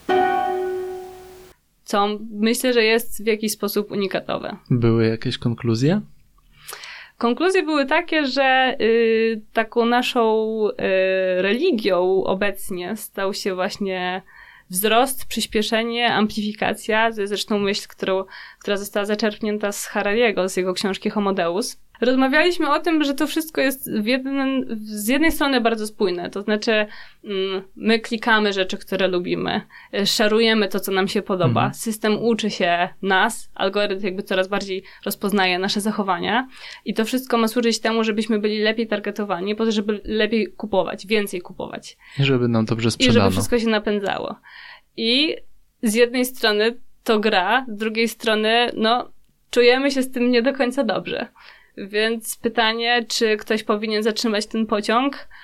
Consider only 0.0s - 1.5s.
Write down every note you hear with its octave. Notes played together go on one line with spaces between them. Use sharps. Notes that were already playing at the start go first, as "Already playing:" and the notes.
F#4 D#5 F#5 G5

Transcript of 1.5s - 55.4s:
Co myślę, że jest w jakiś sposób unikatowe. Były jakieś konkluzje? Konkluzje były takie, że y, taką naszą y, religią obecnie stał się właśnie wzrost, przyspieszenie, amplifikacja. To jest zresztą myśl, którą, która została zaczerpnięta z Harariego, z jego książki Homo Deus rozmawialiśmy o tym, że to wszystko jest w jeden, z jednej strony bardzo spójne, to znaczy mm, my klikamy rzeczy, które lubimy, e, szarujemy to, co nam się podoba, mhm. system uczy się nas, algorytm jakby coraz bardziej rozpoznaje nasze zachowania i to wszystko ma służyć temu, żebyśmy byli lepiej targetowani, po to, żeby lepiej kupować, więcej kupować. I żeby nam dobrze sprzedano. I żeby wszystko się napędzało. I z jednej strony to gra, z drugiej strony, no, czujemy się z tym nie do końca dobrze. Więc pytanie, czy ktoś powinien zatrzymać ten pociąg,